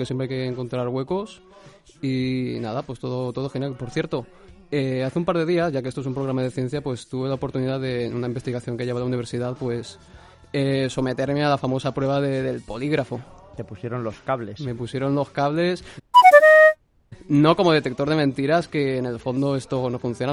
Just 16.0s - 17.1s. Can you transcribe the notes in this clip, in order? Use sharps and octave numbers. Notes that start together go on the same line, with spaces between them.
B5
F#5
D5
D#5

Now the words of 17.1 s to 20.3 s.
no como detector de mentiras, que en el fondo esto no funciona.